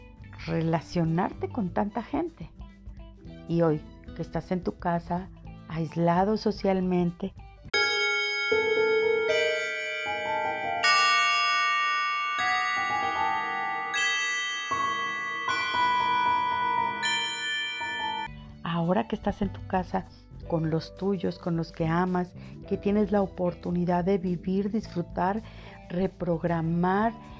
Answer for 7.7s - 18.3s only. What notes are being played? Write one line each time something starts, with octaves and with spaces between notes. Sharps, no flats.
G#4 F6 G#6 C#7
A4
A4
A#4
D#5 G6 B6 D7 F#7
G#5
A5
G5
F5
D6 F#6 A#6 C#7 F7
F#5 D#6 G#6 B6
G5
G#5
G5
A5
G#6 B6 E7 G7
C#6
C6 F#6 B6 D7 G7
B5
A#5
B5
A#5
A#5
A6 D7 G7
A#5
A5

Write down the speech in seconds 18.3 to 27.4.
ahora que estás en tu casa con los tuyos, con los que amas, que tienes la oportunidad de vivir, disfrutar, reprogramar,